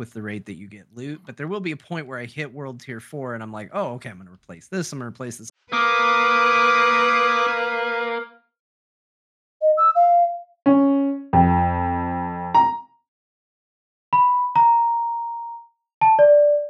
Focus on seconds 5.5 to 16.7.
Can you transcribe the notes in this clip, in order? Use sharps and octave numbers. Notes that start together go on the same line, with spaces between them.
A#3 B4 D6 D#6 F6
D#5
E6
F5
C#4
F2
A#5
B5
A#5
A5
D5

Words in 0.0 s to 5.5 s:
with the rate that you get loot, but there will be a point where I hit world tier four and I'm like, oh, okay, I'm going to replace this. I'm going to replace this.